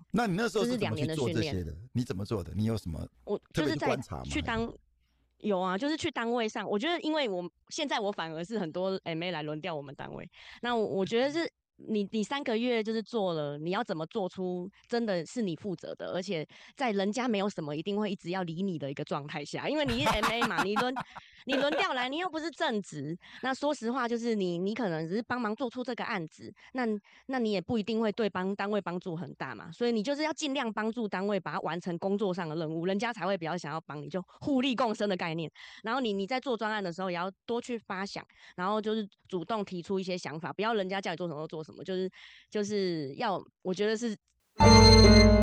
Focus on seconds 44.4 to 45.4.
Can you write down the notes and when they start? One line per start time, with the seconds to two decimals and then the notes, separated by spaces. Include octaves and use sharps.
44.60 A1 G2 A3 A#4 D5 A5 C7
45.04 G#3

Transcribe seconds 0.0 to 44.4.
那你那时候是两年的训练的，你怎么做的？你有什么？我就是在去当有啊，就是去单位上。我觉得，因为我现在我反而是很多 MA 来轮调我们单位。那我我觉得是你你三个月就是做了，你要怎么做出真的是你负责的，而且在人家没有什么一定会一直要理你的一个状态下，因为你是 MA 嘛，你轮 你轮调来，你又不是正职，那说实话就是你你可能只是帮忙做出这个案子，那那你也不一定会对帮单位帮助很大嘛，所以你就是要尽量帮助单位把它完成工作上的任务，人家才会比较想要帮你，就互利共生的概念。然后你你在做专案的时候也要多去发想，然后就是主动提出一些想法，不要人家叫你做什么就做什么，就是就是要我觉得是